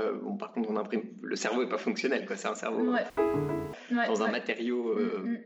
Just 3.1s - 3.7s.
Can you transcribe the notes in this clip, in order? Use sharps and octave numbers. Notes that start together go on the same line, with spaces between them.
E4 G#4
D3
E4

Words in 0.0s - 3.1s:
bon, par contre, on imprime le cerveau n'est pas fonctionnel, quoi. C'est un cerveau